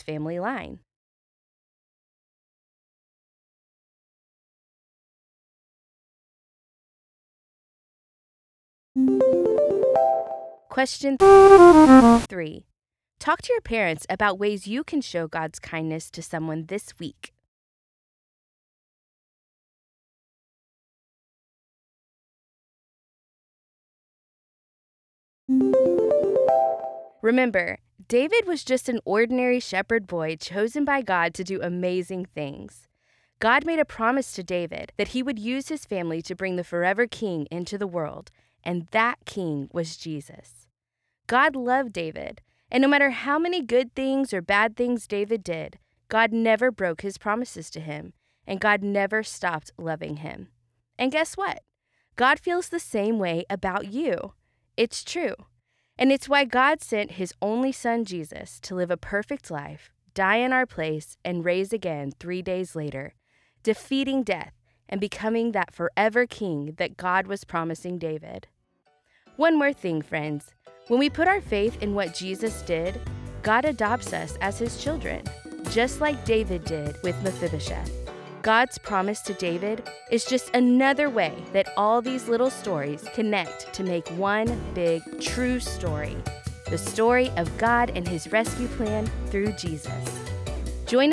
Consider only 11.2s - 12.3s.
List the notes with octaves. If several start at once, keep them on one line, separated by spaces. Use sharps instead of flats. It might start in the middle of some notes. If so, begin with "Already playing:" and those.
Already playing: G4
G4
F4
D#4
C4
A#3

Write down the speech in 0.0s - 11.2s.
family line? Question